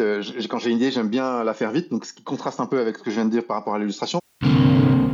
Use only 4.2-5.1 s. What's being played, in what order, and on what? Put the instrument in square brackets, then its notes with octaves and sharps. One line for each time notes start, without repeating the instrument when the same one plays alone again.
[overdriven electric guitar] C2 A#3 [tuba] D3 [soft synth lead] C4